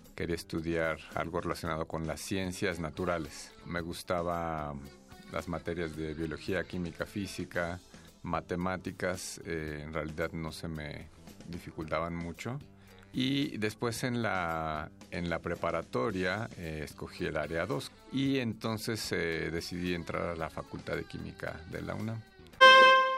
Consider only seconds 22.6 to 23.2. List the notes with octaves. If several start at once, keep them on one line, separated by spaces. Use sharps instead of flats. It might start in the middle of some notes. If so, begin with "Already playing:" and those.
Already playing: C5